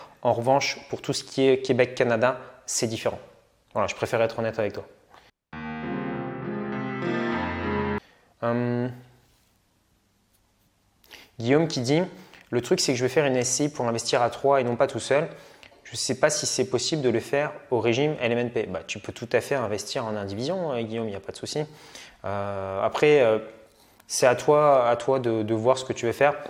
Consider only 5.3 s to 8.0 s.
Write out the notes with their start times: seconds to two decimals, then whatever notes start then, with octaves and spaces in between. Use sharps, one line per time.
5.53 D#2
5.83 C#3 G3 C4 F4
6.13 C3
6.42 F3 G#3
6.72 C3
7.02 F3 A#3 D#4
7.32 F2
7.61 C#3 G#3 D#4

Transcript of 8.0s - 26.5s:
Euh, Guillaume qui dit Le truc, c'est que je vais faire une SCI pour investir à trois et non pas tout seul. Je ne sais pas si c'est possible de le faire au régime LMNP. Bah, tu peux tout à fait investir en indivision, hein, Guillaume, il n'y a pas de souci. Euh, après, c'est à toi, à toi de, voir ce que tu veux faire.